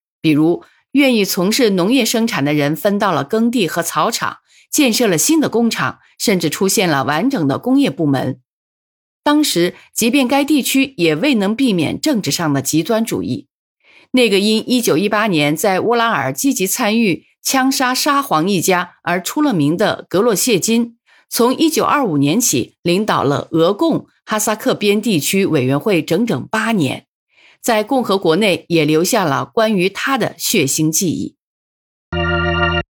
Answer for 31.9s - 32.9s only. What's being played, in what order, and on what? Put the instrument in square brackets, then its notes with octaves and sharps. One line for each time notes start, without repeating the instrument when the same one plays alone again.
[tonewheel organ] E2 F4 D5 A#5 F6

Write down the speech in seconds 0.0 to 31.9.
比如，愿意从事农业生产的人分到了耕地和草场，建设了新的工厂，甚至出现了完整的工业部门。当时，即便该地区也未能避免政治上的极端主义。那个因1918年在乌拉尔积极参与枪杀沙皇一家而出了名的格洛谢金，从1925年起领导了俄共哈萨克边地区委员会整整八年。在共和国内也留下了关于他的血腥记忆。